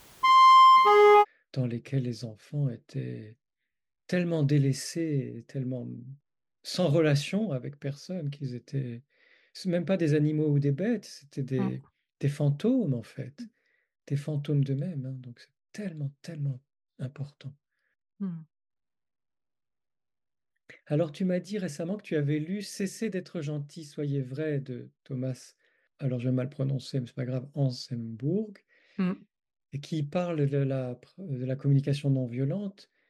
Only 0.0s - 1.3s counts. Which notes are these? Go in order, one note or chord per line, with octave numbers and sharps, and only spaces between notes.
C6
G#4